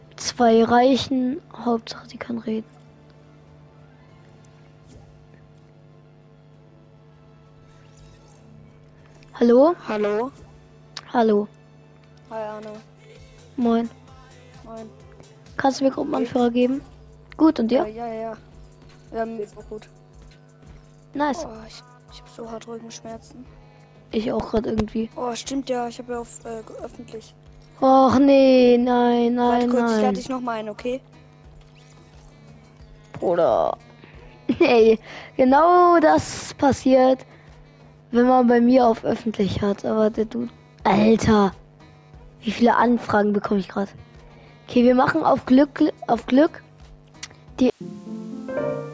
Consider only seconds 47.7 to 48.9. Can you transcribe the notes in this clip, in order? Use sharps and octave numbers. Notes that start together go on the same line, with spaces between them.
F3
A3
C4
C5
D3 A#4 D5